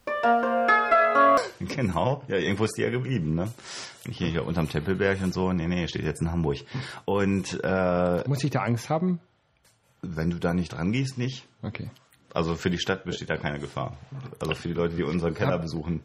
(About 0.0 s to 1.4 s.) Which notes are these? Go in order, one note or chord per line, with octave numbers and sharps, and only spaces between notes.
D5
A#3
C5
G#4
E5
C#4